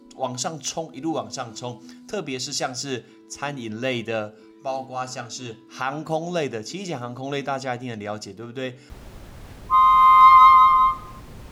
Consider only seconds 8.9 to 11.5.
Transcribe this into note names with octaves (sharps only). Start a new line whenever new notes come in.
C6 D#6